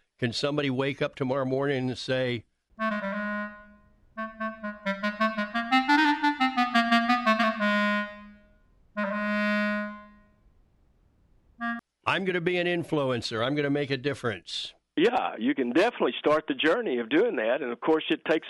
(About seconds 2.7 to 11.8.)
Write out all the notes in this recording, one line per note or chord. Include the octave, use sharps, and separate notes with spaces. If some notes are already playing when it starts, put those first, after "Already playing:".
A3
G#3
G3
G#3
A3
A3
G#3
G3
G#3
A3
G#3
A#3
C4
D4
D#4
D4
D4
C4
B3
A#3
A#3
B3
A3
A#3
A3
G#3
G#3
G3
G#3
A#3